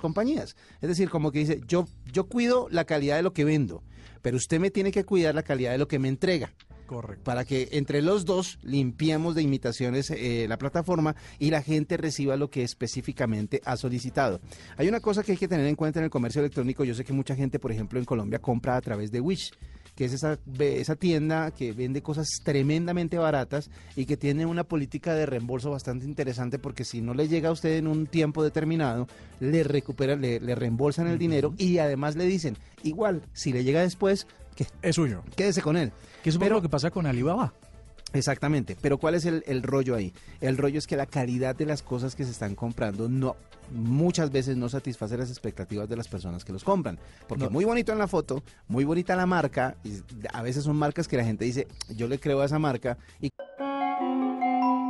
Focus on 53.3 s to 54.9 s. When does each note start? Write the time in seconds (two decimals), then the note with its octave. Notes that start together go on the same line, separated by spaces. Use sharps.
53.39 C#5
53.60 C#4 C#5
53.81 F#5
54.01 C4 F4
54.22 G#4
54.41 C4 F#5
54.62 B5